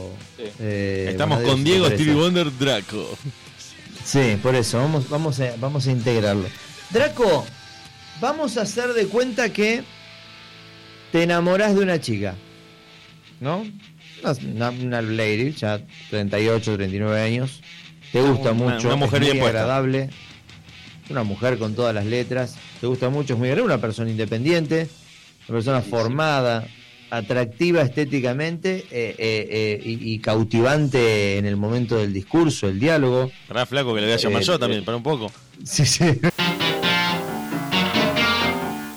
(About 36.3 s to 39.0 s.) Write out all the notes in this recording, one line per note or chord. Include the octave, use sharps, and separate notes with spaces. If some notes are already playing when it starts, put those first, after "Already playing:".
G2 F3
D#3 E3 G3 C4
A#1 F3
G#2 E3 G3 C4
D2
C#3 E3
F#1 F#3
F2 C#3 E3 G#3 A3
F1 A#3
E2 C3 F3
D2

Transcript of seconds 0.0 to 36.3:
Sí. Sí. eh, Estamos con Diego. Stevie Wonder Draco. Sí, por eso, vamos, vamos, a, vamos a integrarlo. Draco, vamos a hacer de cuenta que te enamorás de una chica, ¿no? Una, una lady, ya 38, 39 años, te gusta Una- mucho, una mujer es muy bien puesta. agradable, una mujer con todas las letras, te gusta mucho, es muy agradable, una persona independiente, una persona formada, atractiva estéticamente eh, eh, eh, y, y cautivante en el momento del discurso, el diálogo. Para flaco que le voy a llamar Eh, yo también, para un poco. Sí, sí,